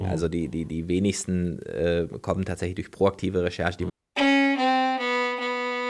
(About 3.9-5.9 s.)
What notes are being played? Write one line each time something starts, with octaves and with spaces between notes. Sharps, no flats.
C#4
C4
B3
B3